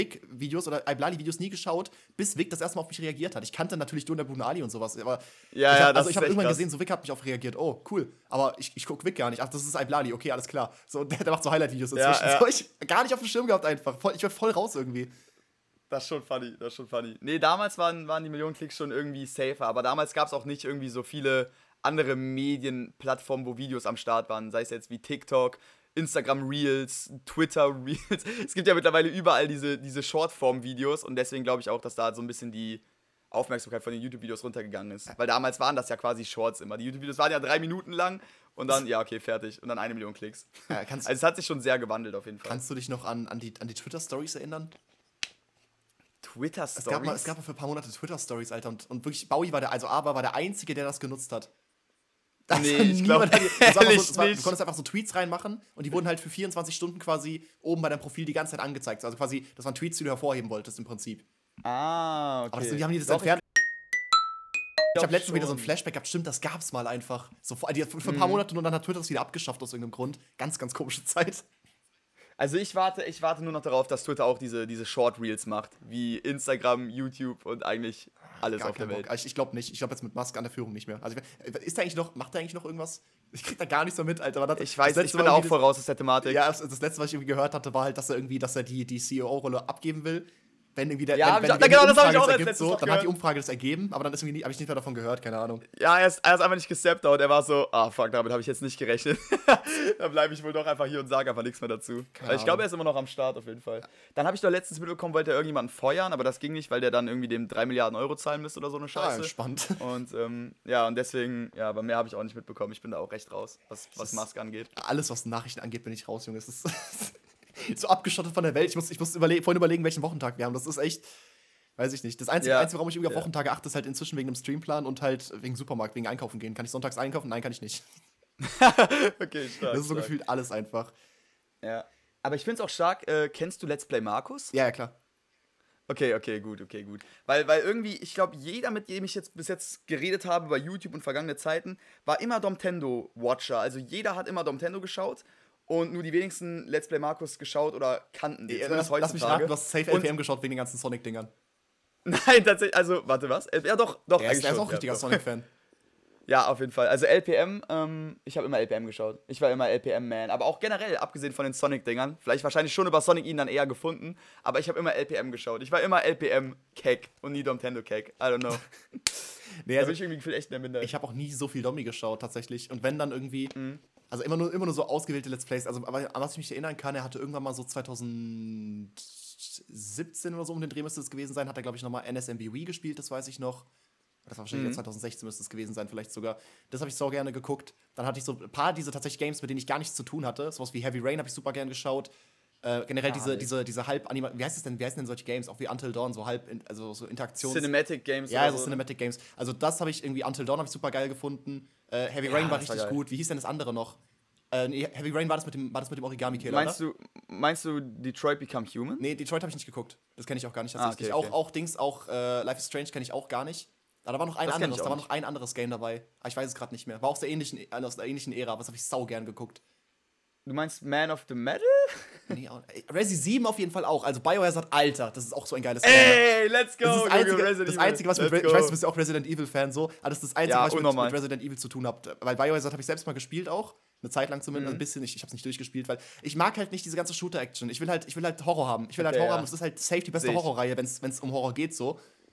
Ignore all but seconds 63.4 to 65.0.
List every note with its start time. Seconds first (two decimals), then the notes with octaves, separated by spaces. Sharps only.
63.56 A#6
63.93 B6
64.13 E6
64.54 D#7
64.78 D#5